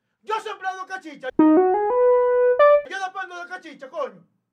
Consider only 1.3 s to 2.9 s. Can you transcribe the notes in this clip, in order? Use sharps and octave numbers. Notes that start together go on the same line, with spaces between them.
D#4
F#4
G#4
B4
D5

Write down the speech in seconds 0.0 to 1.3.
Yo soy empleado de cachicha.